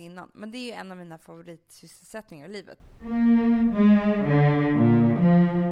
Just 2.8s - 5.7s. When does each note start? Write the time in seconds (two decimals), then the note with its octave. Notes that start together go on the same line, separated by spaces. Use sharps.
3.05 A#3
3.73 G#3
4.27 D3
4.75 A#2
5.19 F3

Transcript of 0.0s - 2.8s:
innan. Men det är ju en av mina favoritsysselsättningar i livet.